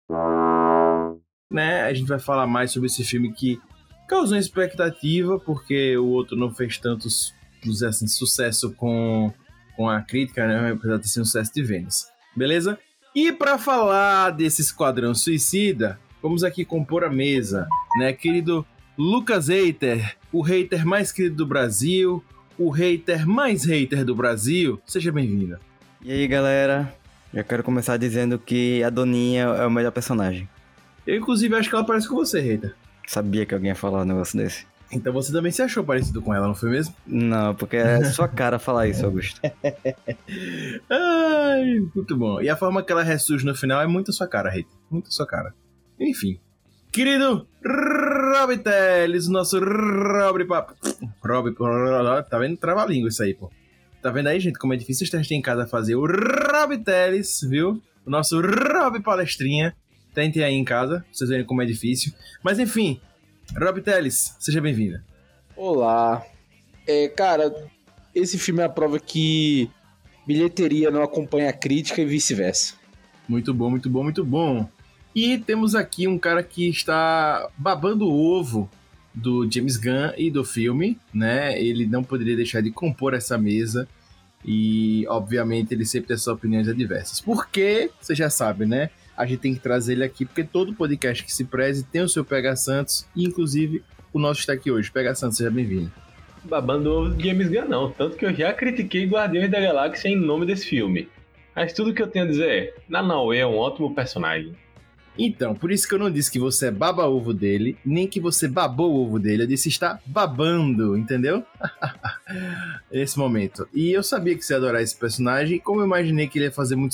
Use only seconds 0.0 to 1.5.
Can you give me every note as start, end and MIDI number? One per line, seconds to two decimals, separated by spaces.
0.11 1.09 40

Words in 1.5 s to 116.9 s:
né, a gente vai falar mais sobre esse filme que causou expectativa, porque o outro não fez tanto assim, sucesso com, com a crítica, né? Apesar de ser um sucesso de vendas. Beleza? E para falar desse Esquadrão Suicida, vamos aqui compor a mesa, né, querido Lucas Hater, o hater mais querido do Brasil, o hater mais hater do Brasil. Seja bem-vindo. E aí, galera? Já quero começar dizendo que a Doninha é o melhor personagem. Eu, inclusive, acho que ela parece com você, hater. Sabia que alguém ia falar um negócio desse. Então você também se achou parecido com ela, não foi mesmo? Não, porque é sua cara falar isso, Augusto. Ai, muito bom. E a forma que ela ressurge no final é muito sua cara, Rita. Muito sua cara. Enfim. Querido Rob Teles, nosso Rob Papo. Rob, tá vendo? Trava-língua isso aí, pô. Tá vendo aí, gente, como é difícil gente em casa fazer o Rob Teles, viu? O nosso Rob Palestrinha. Tentem aí em casa, vocês verem como é difícil. Mas enfim, Rob Teles, seja bem-vinda. Olá. É, cara, esse filme é a prova que bilheteria não acompanha a crítica e vice-versa. Muito bom, muito bom, muito bom. E temos aqui um cara que está babando o ovo do James Gunn e do filme, né? Ele não poderia deixar de compor essa mesa e, obviamente, ele sempre tem suas opiniões adversas. Porque, você já sabe, né? A gente tem que trazer ele aqui, porque todo podcast que se preze tem o seu Pega Santos, e inclusive o nosso está aqui hoje. Pega Santos, seja bem-vindo. Babando ovo de James Gunn, não. Tanto que eu já critiquei Guardiões da Galáxia em nome desse filme. Mas tudo que eu tenho a dizer é: Nanauê é um ótimo personagem. Então, por isso que eu não disse que você é baba-ovo dele, nem que você babou o ovo dele. Eu disse está babando, entendeu? Nesse momento. E eu sabia que você ia adorar esse personagem, como eu imaginei que ele ia fazer muito